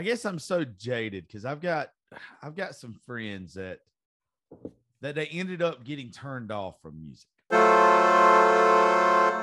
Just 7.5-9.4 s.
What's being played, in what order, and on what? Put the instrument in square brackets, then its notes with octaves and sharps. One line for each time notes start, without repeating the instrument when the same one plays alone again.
[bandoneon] F#3 A3 F4 A4 C5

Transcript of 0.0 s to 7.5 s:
guess I'm so jaded because I've got, I've got some friends that, that they ended up getting turned off from music.